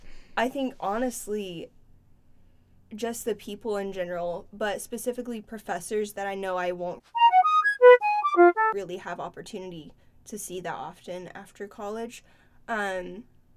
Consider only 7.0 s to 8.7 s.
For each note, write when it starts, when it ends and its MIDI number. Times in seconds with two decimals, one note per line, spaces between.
7.16 7.29 82
7.29 7.39 78
7.44 7.60 87
7.63 7.74 92
7.81 7.94 71
8.01 8.22 80
8.24 8.33 86
8.36 8.49 65
8.56 8.70 69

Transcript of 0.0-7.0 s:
I think honestly, just the people in general, but specifically professors that I know I won't